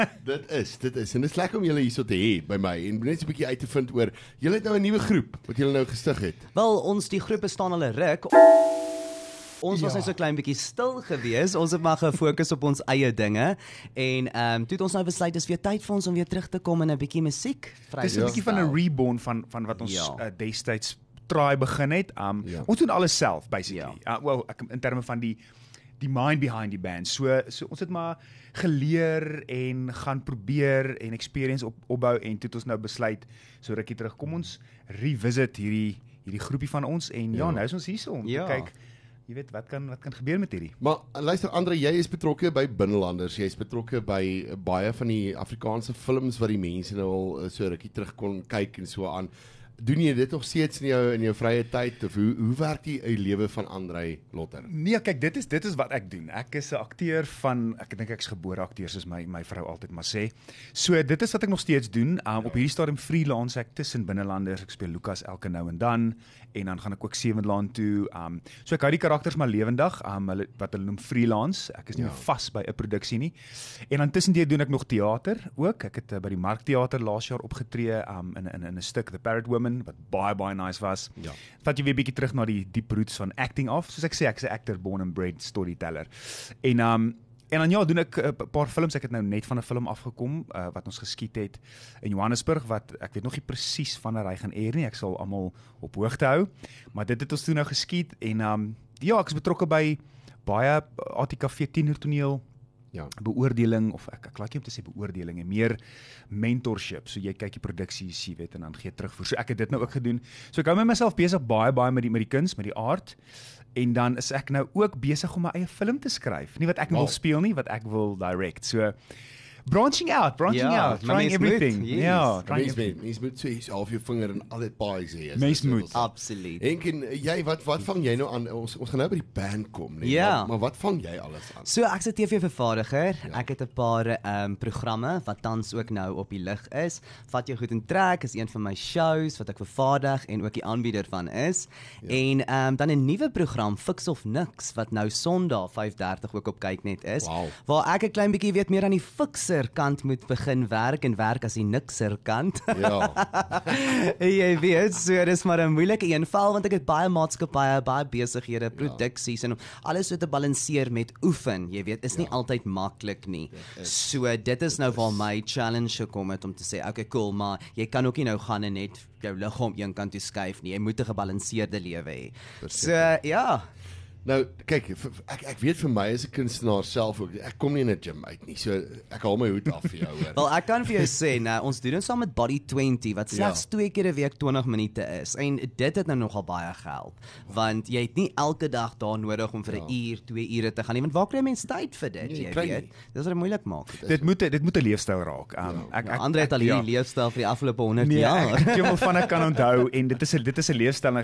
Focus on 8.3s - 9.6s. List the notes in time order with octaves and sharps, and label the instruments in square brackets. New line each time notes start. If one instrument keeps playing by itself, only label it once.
[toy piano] D4 D#4 F#4 B4 E5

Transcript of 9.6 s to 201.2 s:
Ons ja. was net so klein bietjie stil gewees. Ons het maar gefokus op ons eie dinge en ehm um, toe het ons nou besluit dis weer tyd vir ons om weer terug te kom en 'n bietjie musiek vry. Dis 'n bietjie van 'n reborn van van wat ons ja. uh, destyds try begin het. Um ja. ons doen alles self basically. Ja. Uh, well, ek in terme van die die mind behind die band. So so ons het maar geleer en gaan probeer en experience op opbou en toe het ons nou besluit so rukkie terug kom ons revisit hierdie hierdie groepie van ons en ja, ja nou is ons hierso om ja. kyk jy weet wat kan wat kan gebeur met hierdie. Maar luister Andre, jy is betrokke by binnelanders. Jy is betrokke by baie van die Afrikaanse films wat die mense nou al so rukkie terug kon kyk en so aan doen jy dit nog steeds in jou in jou vrye tyd of hoe hoe werk die lewe van Andrei Lotter? Nee, kyk, dit is dit is wat ek doen. Ek is 'n akteur van ek dink ek's gebore akteur soos my my vrou altyd maar sê. So dit is wat ek nog steeds doen. Um, ja. Op hierdie stadium freelance ek tussen binnelanders. Ek speel Lukas elke nou en dan en dan gaan ek ook Sewenland toe. Um so ek hou die karakters maar lewendig. Um hulle wat hulle noem freelance. Ek is nie ja. vas by 'n produksie nie. En dan tussendeur doen ek nog teater ook. Ek het uh, by die Markteater laas jaar opgetree um in in in 'n stuk The Parrot Woman Woman wat baie baie nice was. Ja. Vat jy weer bietjie terug na die diep roots van acting af. Soos ek sê, ek's 'n actor born and bred storyteller. En um en dan ja, doen ek 'n uh, paar films. Ek het nou net van 'n film afgekom uh, wat ons geskiet het in Johannesburg wat ek weet nog nie presies wanneer hy gaan air nie. Ek sal almal op hoogte hou. Maar dit het ons toe nou geskiet en um ja, ek is betrokke by baie ATKV tienertoneel ja. Beoordeling of ek ek laat jy om te sê beoordeling en meer mentorship. So jy kyk die produksie jy weet en dan gee terugvoer. So ek het dit nou ook gedoen. So ek hou my myself besig baie baie met die met die kuns met die art en dan is ek nou ook besig om my eie film te skryf. Nie wat ek wow. wil speel nie wat ek wil direct. So branching out, branching ja, out, trying everything. Moet, yes. Ja, trying everything. Mens moet so iets half jou vinger in al die paais hê. Mens moet. Absoluut. En ken jy wat wat vang jy nou aan? Ons ons gaan nou by die band kom, nee. Ja. Maar, maar wat vang jy alles aan? So ek's 'n TV-vervaardiger. Ja. Ek het 'n paar ehm um, programme wat tans ook nou op die lig is. Vat jou goed en trek is een van my shows wat ek vervaardig en ook die aanbieder van is. Ja. En ehm um, dan 'n nuwe program Fix of Nix wat nou Sondag 5:30 ook op kyk net is. Wow. Waar ek 'n klein bietjie weet meer aan die fix nikser kant moet begin werk en werk as die nikser kant. Ja. jy weet, so dis maar 'n moeilike een val want ek het baie maatskappye, baie besighede, ja. produksies ja. en alles so te balanseer met oefen. Jy weet, is nie ja. altyd maklik nie. So dit is nou waar my challenge gekom het om te sê, okay, cool, maar jy kan ook nie nou gaan en net jou liggaam een kant toe skuif nie. Jy moet 'n gebalanseerde lewe hê. So ja. Nou, kyk, ek ek weet vir my as 'n kunstenaar self ook, ek kom nie in 'n gym uit nie. So ek haal my hoed af vir jou hoor. Wel, ek kan vir jou sê, nou, ons doen dit saam met Body 20 wat slegs ja. twee keer 'n week 20 minute is. En dit het nou nogal baie geld, want jy het nie elke dag daar nodig om vir 'n ja. uur, 2 ure te gaan nie, want waar kry mense tyd vir dit, nee, jy weet? Dit is moeilik maak. Dit, dit moet dit moet 'n leefstyl raak. Um, ja. ek ek ander het al hierdie ja. leefstyl vir die afgelope 100 nee, jaar. Ek jy moet van ek kan onthou en dit is 'n dit is 'n leefstyl